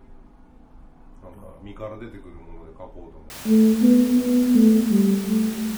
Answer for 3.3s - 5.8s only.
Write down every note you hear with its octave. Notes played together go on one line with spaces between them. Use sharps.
A3
B3
B3
A3
G3
A3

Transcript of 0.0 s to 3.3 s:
なんか身から出てくるもので書こうと思っ